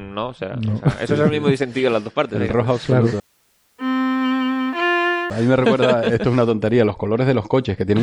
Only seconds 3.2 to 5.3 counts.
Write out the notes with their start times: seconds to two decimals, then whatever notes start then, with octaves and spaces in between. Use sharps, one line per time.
3.81 C4
4.75 F4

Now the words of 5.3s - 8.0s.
A mí me recuerda, esto es una tontería, los colores de los coches, que tienen